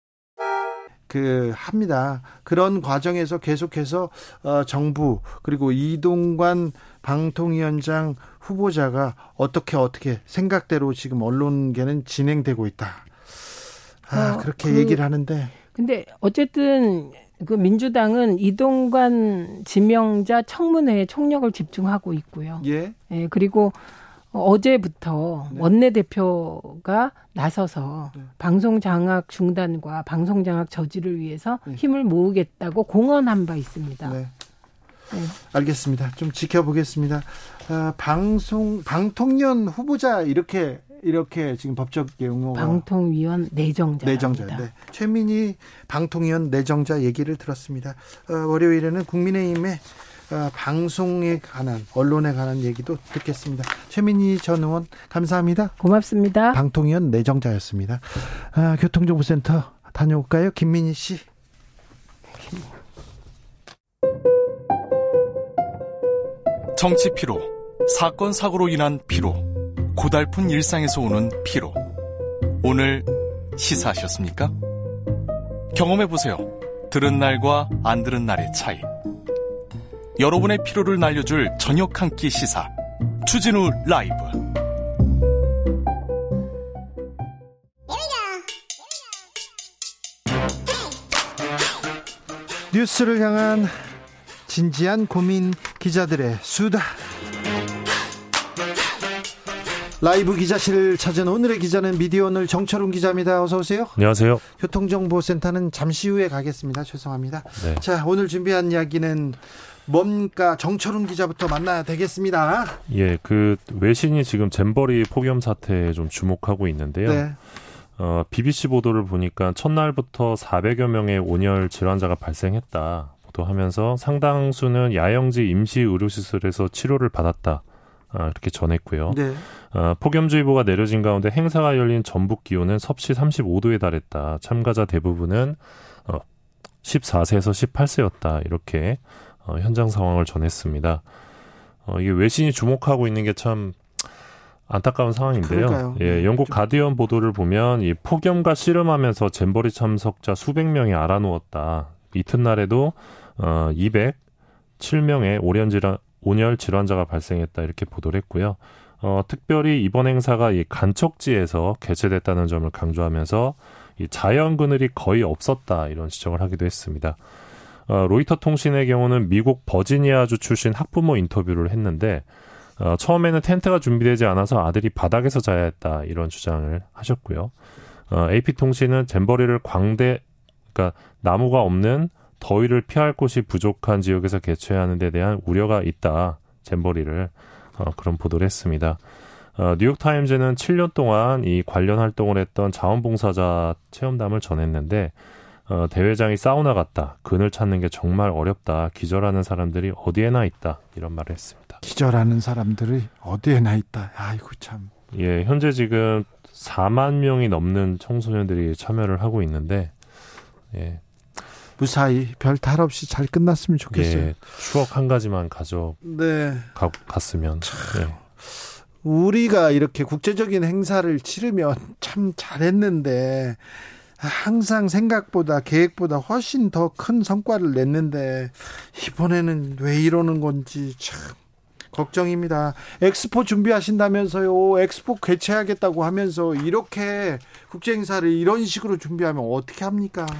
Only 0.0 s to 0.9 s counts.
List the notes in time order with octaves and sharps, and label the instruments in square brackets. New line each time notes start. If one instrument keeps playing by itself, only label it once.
[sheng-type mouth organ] G4 A#4 E5 G#5